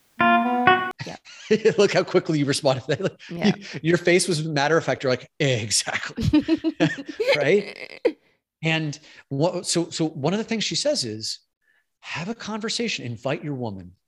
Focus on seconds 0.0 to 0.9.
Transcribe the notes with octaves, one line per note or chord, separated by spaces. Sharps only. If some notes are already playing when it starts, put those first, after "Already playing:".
A#3 F4
B3
F#4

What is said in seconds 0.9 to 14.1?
Yeah. look how quickly you responded to that Like, Yeah. your face was matter of fact you're like exactly Right? And what, so, so one of the things she says is have a conversation, invite your woman